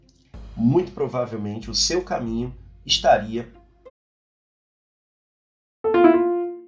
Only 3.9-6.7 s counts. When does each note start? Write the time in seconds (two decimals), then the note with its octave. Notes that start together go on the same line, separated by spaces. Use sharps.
5.84 A4
5.94 F4
6.04 E4
6.14 F4